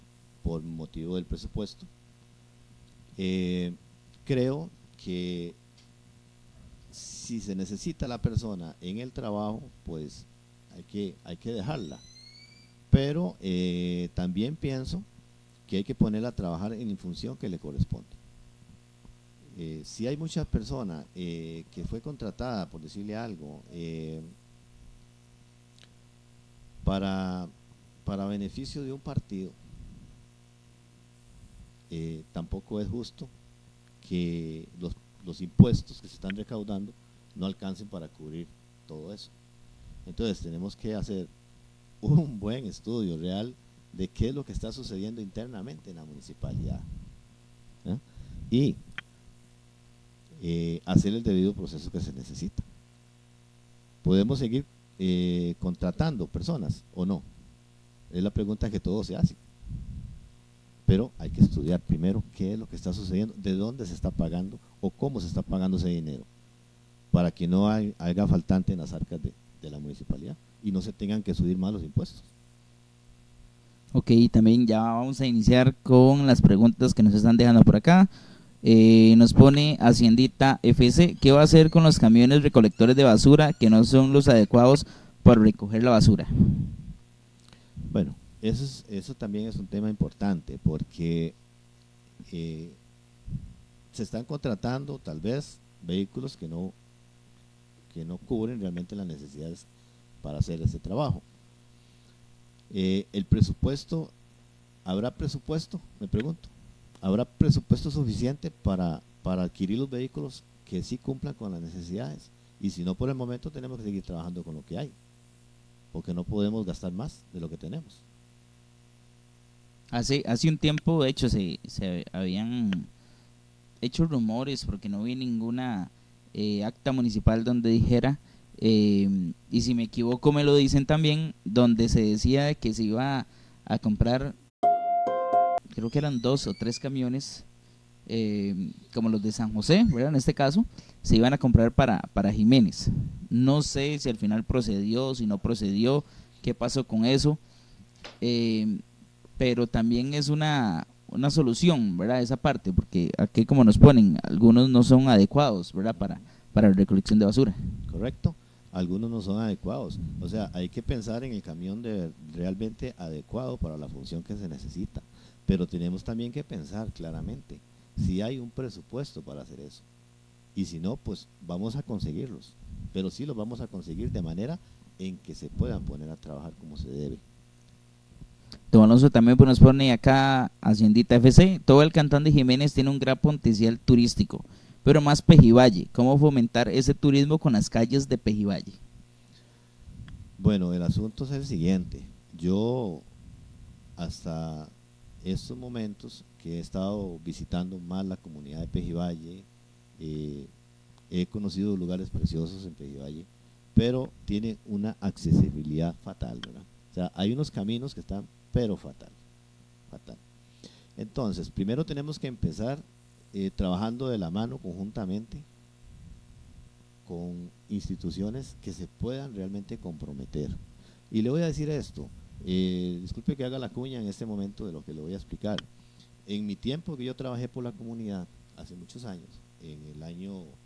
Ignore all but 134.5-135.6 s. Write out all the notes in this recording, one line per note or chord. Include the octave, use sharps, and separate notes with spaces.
F5
C5
F5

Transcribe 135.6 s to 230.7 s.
creo que eran dos o tres camiones, eh, como los de San José, ¿verdad? En este caso, se iban a comprar para, para Jiménez. No sé si al final procedió, si no procedió, qué pasó con eso, pero también es una, una solución, ¿verdad? Esa parte, porque aquí como nos ponen, algunos no son adecuados, ¿verdad? Para, para la recolección de basura. Correcto. Algunos no son adecuados. O sea, hay que pensar en el camión de realmente adecuado para la función que se necesita. Pero tenemos también que pensar claramente si hay un presupuesto para hacer eso. Y si no, pues vamos a conseguirlos. Pero sí los vamos a conseguir de manera en que se puedan poner a trabajar como se debe. Don Alonso también pues, nos pone acá Haciendita FC. Todo el cantón de Jiménez tiene un gran potencial turístico pero más Pejivalle. ¿Cómo fomentar ese turismo con las calles de Pejivalle? Bueno, el asunto es el siguiente. Yo hasta estos momentos que he estado visitando más la comunidad de Pejivalle, eh, he conocido lugares preciosos en Pejivalle, pero tiene una accesibilidad fatal, ¿verdad? O sea, hay unos caminos que están, pero fatal, fatal. Entonces, primero tenemos que empezar eh, trabajando de la mano conjuntamente con instituciones que se puedan realmente comprometer. Y le voy a decir esto, eh, disculpe que haga la cuña en este momento de lo que le voy a explicar. En mi tiempo que yo trabajé por la comunidad, hace muchos años, en el año